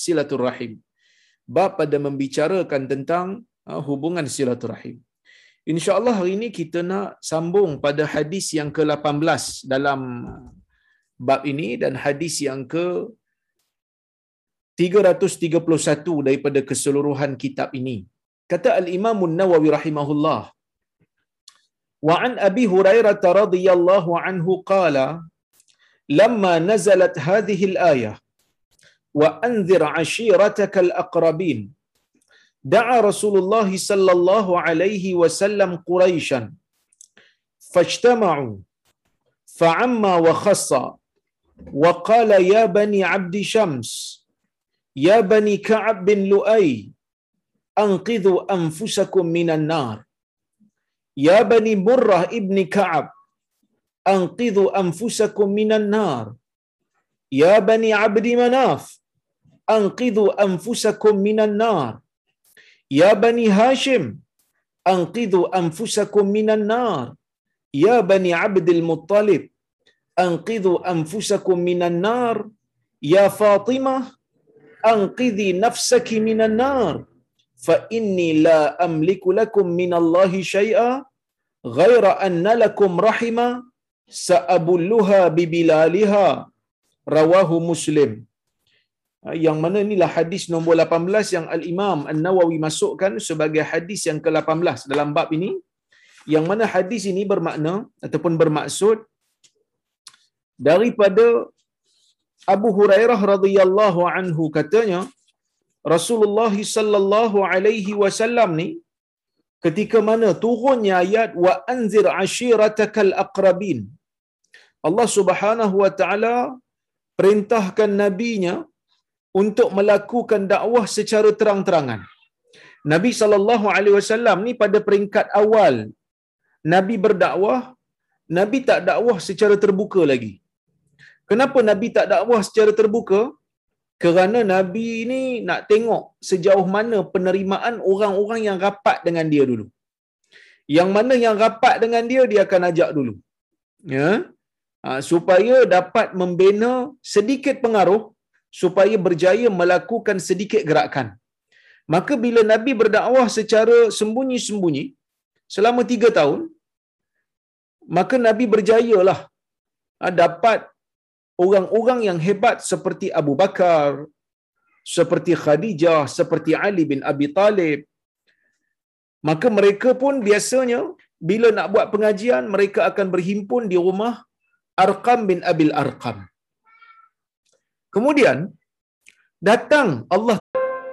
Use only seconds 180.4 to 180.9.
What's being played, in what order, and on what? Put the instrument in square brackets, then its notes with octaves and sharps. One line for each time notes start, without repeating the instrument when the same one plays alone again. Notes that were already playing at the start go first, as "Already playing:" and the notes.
[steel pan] C5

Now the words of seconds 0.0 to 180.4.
silaturahim. Bab pada membicarakan tentang uh, hubungan silaturahim. Insya-Allah hari ini kita nak sambung pada hadis yang ke-18 dalam bab ini dan hadis yang ke 331 daripada keseluruhan kitab ini. Kata Al-Imam An-Nawawi rahimahullah Wa an Abi Hurairah radhiyallahu anhu qala لما نزلت هذه الآية وأنذر عشيرتك الأقربين. دعا رسول الله صلى الله عليه وسلم قريشا فاجتمعوا فعما وخص وقال يا بني عبد شمس يا بني كعب بن لؤي أنقذوا أنفسكم من النار. يا بني مرة ابن كعب أنقذوا أنفسكم من النار. يا بني عبد مناف أنقذوا أنفسكم من النار. يا بني هاشم أنقذوا أنفسكم من النار. يا بني عبد المطلب أنقذوا أنفسكم من النار. يا فاطمة أنقذي نفسك من النار. فإني لا أملك لكم من الله شيئا غير أن لكم رحمة sa'abulluha bibilaliha. Rawahu muslim. Yang mana inilah hadis nombor 18 yang al-Imam An-Nawawi masukkan sebagai hadis yang ke-18 dalam bab ini. Yang mana hadis ini bermakna ataupun bermaksud daripada Abu Hurairah radhiyallahu anhu katanya Rasulullah sallallahu alaihi wasallam ni ketika mana turunnya ayat wa anzir ashiratakal aqrabin Allah Subhanahu wa taala perintahkan nabinya untuk melakukan dakwah secara terang-terangan. Nabi sallallahu alaihi wasallam ni pada peringkat awal nabi berdakwah, nabi tak dakwah secara terbuka lagi. Kenapa nabi tak dakwah secara terbuka? Kerana nabi ni nak tengok sejauh mana penerimaan orang-orang yang rapat dengan dia dulu. Yang mana yang rapat dengan dia dia akan ajak dulu. Ya. Ha, supaya dapat membina sedikit pengaruh supaya berjaya melakukan sedikit gerakan. Maka bila Nabi berdakwah secara sembunyi-sembunyi selama tiga tahun, maka Nabi berjayalah ha, dapat orang-orang yang hebat seperti Abu Bakar, seperti Khadijah, seperti Ali bin Abi Talib. Maka mereka pun biasanya bila nak buat pengajian, mereka akan berhimpun di rumah Arqam bin Abil Arqam. Kemudian, datang Allah